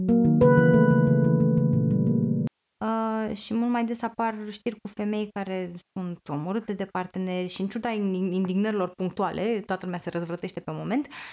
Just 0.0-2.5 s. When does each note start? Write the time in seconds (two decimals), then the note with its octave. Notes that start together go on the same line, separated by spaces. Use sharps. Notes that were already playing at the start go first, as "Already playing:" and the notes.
Already playing: F#3
0.09 A#3
0.25 D#3
0.41 C#3 B4
0.57 E3
0.74 A3
0.91 C#3
1.07 C#3
1.24 E3
1.40 A3
1.57 C#3
1.73 A#2
1.91 G3
2.07 A#3
2.23 A#2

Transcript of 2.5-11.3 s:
Uh, și mult mai des apar știri cu femei care sunt omorâte de parteneri și în ciuda indignărilor punctuale, toată lumea se răzvrătește pe moment,